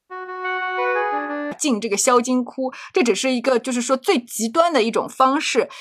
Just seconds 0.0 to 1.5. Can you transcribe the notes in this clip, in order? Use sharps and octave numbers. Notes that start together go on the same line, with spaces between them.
F#4
F#4
F#5
F#4
B4
G#4
D4
D4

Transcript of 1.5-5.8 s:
进这个销金窟，这只是一个就是说最极端的一种方式。